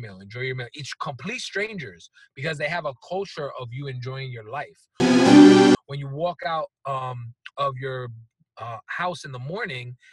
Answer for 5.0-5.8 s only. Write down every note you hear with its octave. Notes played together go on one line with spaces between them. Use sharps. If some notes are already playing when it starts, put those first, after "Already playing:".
Already playing: C3 F3 B3 G#5
B2 G3 D4 G5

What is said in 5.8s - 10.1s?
When you walk out um, of your uh, house in the morning,